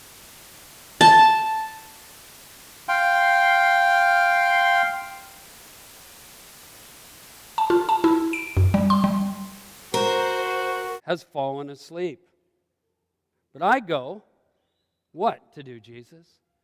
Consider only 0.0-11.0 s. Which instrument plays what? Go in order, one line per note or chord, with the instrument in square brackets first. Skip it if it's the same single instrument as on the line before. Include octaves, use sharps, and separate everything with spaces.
[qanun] A5
[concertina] F5 G5 C6
[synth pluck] A5
F4
A5
E4
D7
F#2
G3
C6
G3
[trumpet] F#4 [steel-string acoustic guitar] A#4 [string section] C5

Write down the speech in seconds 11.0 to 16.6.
has fallen asleep. But I go, what to do, Jesus?